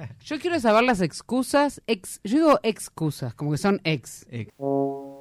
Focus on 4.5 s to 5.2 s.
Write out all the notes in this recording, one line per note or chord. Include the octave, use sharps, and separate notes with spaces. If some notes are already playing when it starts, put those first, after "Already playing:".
C#3